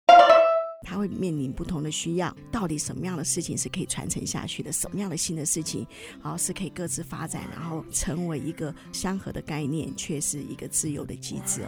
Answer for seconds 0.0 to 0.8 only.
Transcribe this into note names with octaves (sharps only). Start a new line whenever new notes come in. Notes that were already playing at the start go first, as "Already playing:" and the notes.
F5
D5
E5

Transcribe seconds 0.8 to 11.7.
他会面临不同的需要，到底什么样的事情是可以传承下去的？什么样的新的事情，好是可以各自发展，然后成为一个相合的概念，却是一个自由的机制。